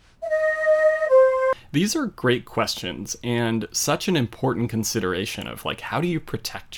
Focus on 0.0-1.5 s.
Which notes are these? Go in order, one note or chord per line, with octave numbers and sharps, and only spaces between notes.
E5
D#5
C5